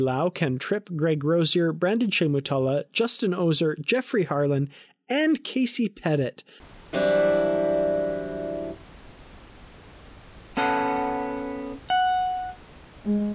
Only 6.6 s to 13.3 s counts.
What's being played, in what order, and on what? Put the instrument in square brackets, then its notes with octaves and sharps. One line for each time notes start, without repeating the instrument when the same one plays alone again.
[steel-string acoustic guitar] E3 F#3 G3 C4 D4 E4
[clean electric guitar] B3 C#4 A4 F#5
F#5
[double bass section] G#3